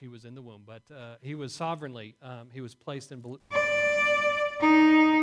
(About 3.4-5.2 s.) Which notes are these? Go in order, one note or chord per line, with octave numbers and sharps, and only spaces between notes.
D5
D#4